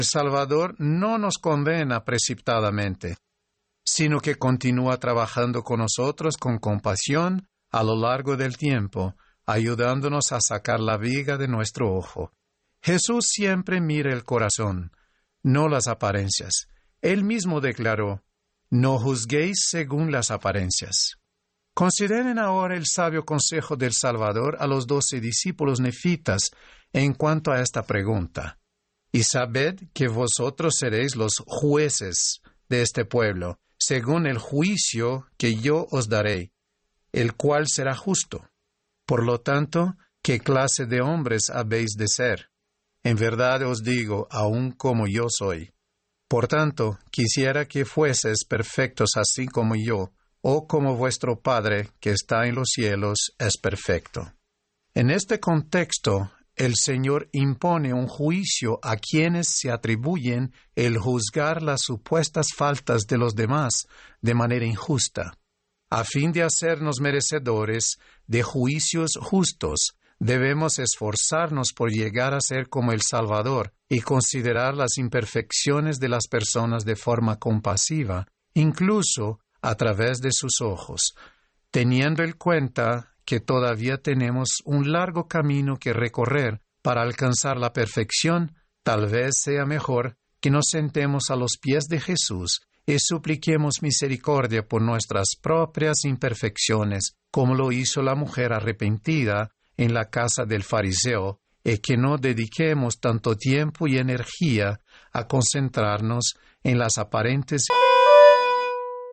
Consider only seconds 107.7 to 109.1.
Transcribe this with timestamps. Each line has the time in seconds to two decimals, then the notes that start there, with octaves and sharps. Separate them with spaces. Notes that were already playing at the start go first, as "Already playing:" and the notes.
Already playing: B4
107.81 C5
108.06 D5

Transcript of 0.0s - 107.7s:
Salvador no nos condena precipitadamente, sino que continúa trabajando con nosotros con compasión a lo largo del tiempo, ayudándonos a sacar la viga de nuestro ojo. Jesús siempre mira el corazón, no las apariencias. Él mismo declaró, No juzguéis según las apariencias. Consideren ahora el sabio consejo del Salvador a los doce discípulos nefitas en cuanto a esta pregunta. Y sabed que vosotros seréis los jueces de este pueblo, según el juicio que yo os daré, el cual será justo. Por lo tanto, ¿qué clase de hombres habéis de ser? En verdad os digo, aun como yo soy. Por tanto, quisiera que fueses perfectos así como yo, o como vuestro Padre que está en los cielos es perfecto. En este contexto, el Señor impone un juicio a quienes se atribuyen el juzgar las supuestas faltas de los demás de manera injusta. A fin de hacernos merecedores de juicios justos, debemos esforzarnos por llegar a ser como el Salvador y considerar las imperfecciones de las personas de forma compasiva, incluso a través de sus ojos, teniendo en cuenta que todavía tenemos un largo camino que recorrer para alcanzar la perfección, tal vez sea mejor que nos sentemos a los pies de Jesús y supliquemos misericordia por nuestras propias imperfecciones, como lo hizo la mujer arrepentida en la casa del fariseo, y que no dediquemos tanto tiempo y energía a concentrarnos en las aparentes